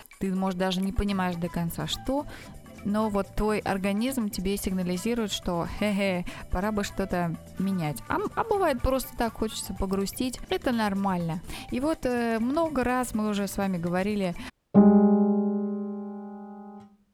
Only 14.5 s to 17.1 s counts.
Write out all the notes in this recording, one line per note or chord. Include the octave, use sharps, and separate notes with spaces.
G3 G#3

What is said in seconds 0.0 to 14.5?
ты, может, даже не понимаешь до конца, что, но вот твой организм тебе сигнализирует, что хе-хе, пора бы что-то менять. А, а бывает просто так хочется погрустить, это нормально. И вот э, много раз мы уже с вами говорили